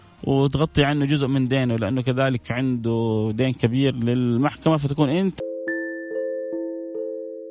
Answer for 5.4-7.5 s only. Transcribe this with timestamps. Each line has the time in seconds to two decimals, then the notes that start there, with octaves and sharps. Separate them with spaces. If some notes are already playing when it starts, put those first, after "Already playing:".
Already playing: E4 A4 C5
5.67 E4 A6
6.11 A4 C5
6.52 E4
6.95 A4 C5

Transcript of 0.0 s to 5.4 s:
وتغطي عنه جزء من دينه لأنه كذلك عنده دين كبير للمحكمة فتكون أنت